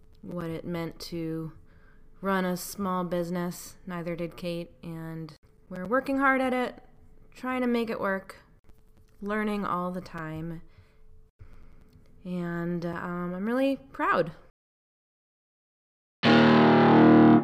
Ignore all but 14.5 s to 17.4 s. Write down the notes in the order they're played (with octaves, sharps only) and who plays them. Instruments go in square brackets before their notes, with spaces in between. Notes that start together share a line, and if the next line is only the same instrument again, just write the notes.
[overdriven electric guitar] A#2 D#3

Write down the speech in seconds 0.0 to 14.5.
what it meant to run a small business, neither did Kate. And we're working hard at it, trying to make it work, learning all the time. And um, I'm really proud